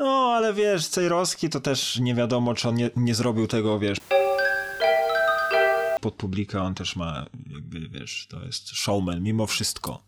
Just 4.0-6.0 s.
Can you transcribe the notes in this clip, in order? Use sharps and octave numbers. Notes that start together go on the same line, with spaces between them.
G4 C#5 G5
G6
G#6
A#4 E5 G5
E6
G6
D#6
G6
G4 A#4 E5 G5 G6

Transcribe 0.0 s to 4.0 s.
No, ale wiesz, Cejrowski to też nie wiadomo, czy on nie, nie zrobił tego, wiesz,